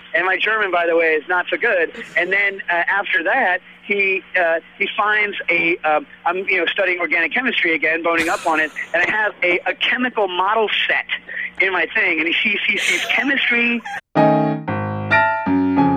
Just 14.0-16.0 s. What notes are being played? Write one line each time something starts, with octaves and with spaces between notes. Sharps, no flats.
D#3 A3 C#4 D#4 D#5 G#5
G#1
E5 A5 F6 A6 A#6 D7
F#2
F2 C#3 G#5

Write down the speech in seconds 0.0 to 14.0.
and my German, by the way, is not so good. And then uh, after that, he uh, he finds a um, I'm you know studying organic chemistry again, boning up on it, and I have a, a chemical model set in my thing, and he sees he sees chemistry,